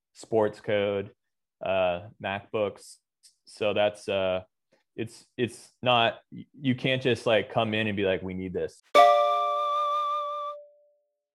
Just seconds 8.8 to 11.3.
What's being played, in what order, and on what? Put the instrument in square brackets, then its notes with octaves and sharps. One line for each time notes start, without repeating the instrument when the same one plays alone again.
[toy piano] G#4 F5 [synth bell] D5 [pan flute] D6